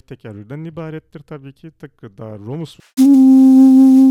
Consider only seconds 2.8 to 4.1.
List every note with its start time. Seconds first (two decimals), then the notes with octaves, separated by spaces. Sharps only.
2.98 C4
3.05 C#4
3.14 C4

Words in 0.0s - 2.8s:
tekerrürden ibarettir tabii ki. Tıpkı daha Romus